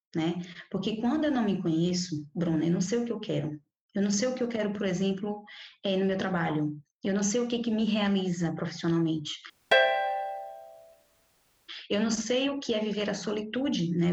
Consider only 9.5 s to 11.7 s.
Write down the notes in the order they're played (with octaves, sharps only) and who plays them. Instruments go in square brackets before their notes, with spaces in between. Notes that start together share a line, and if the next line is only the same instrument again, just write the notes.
[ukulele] C5 D5 E5 G5